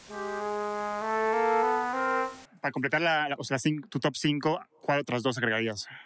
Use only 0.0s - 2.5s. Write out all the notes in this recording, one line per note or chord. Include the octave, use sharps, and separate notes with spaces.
G#3 G4
G#4
A3 A4
A#3
B3
C4 A#4